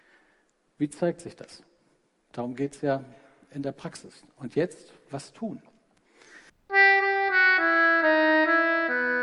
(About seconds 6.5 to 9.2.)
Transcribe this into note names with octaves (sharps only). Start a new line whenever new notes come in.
G4
G4
F#4
E4
D#4
E4
B3